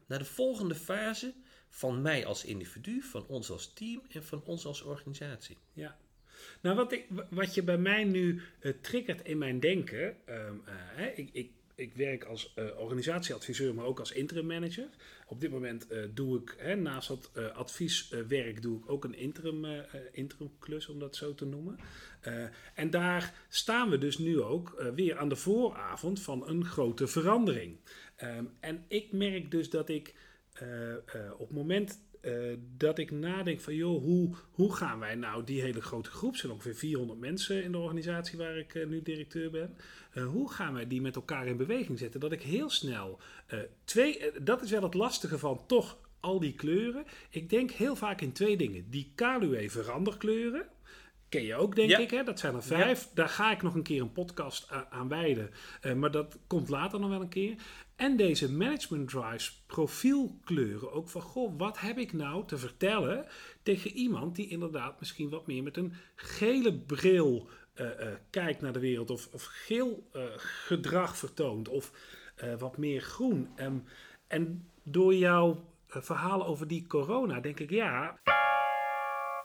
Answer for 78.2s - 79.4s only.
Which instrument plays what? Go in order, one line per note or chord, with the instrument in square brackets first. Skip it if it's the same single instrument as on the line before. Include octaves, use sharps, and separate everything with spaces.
[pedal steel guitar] C#5 D5 F5 G#5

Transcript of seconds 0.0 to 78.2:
naar de volgende fase van mij als individu, van ons als team en van ons als organisatie? Ja. Nou, wat, ik, wat je bij mij nu eh, triggert in mijn denken. ehm, eh, ik, ik, ik werk als eh, organisatieadviseur, maar ook als interim manager. Op dit moment doe ik, hè, naast dat advieswerk, doe ik ook een interim, interim klus, om dat zo te noemen. En daar staan we dus nu ook weer aan de vooravond van een grote verandering. Ehm, en ik merk dus dat ik op het moment eh, dat ik nadenk van, joh, hoe, hoe gaan wij nou die hele grote groep, zijn ongeveer 400 mensen in de organisatie waar ik eh, nu directeur ben, eh, hoe gaan wij die met elkaar in beweging zetten? Dat ik heel snel eh, twee, eh, dat is wel het lastige van toch al die kleuren. Ik denk heel vaak in twee dingen. Die KLUE veranderkleuren. Ken je ook, denk Ja. ik. Hè? Dat zijn er vijf. Daar ga ik nog een keer een podcast aan wijden. Eh, maar dat komt later nog wel een keer. En deze management drives profielkleuren. Ook van, goh, wat heb ik nou te vertellen tegen iemand die inderdaad misschien wat meer met een gele bril eh, eh, kijkt naar de wereld. Of, of geel gedrag vertoont. Of wat meer groen. Ehm, en door jouw verhalen over die corona, denk ik ja.